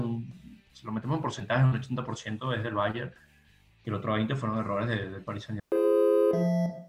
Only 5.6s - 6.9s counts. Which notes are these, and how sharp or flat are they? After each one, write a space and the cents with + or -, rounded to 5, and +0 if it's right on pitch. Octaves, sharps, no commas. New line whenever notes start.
F4 -45 G#4 +5 C5 +0
F3 +0 E5 +0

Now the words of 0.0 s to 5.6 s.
un, si lo metemos en porcentaje, un 80% es del Bayern y el otro 20% fueron errores del de Paris Saint